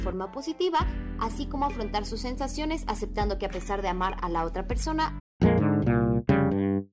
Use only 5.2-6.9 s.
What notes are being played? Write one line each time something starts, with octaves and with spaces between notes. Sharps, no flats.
A#1 F2 G#3 A#3
G#2 D3
C2 A#2
F1 C#3 G3
G2